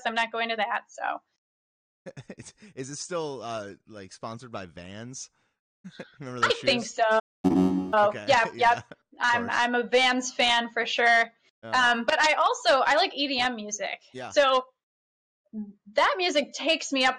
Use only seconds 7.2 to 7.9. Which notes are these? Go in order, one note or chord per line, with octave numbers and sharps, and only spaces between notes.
F#2
E2
F#2